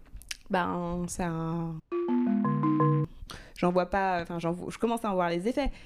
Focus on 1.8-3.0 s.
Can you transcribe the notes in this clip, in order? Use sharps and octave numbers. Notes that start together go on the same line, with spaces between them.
F4
B3
G#3
D3
D#4
D3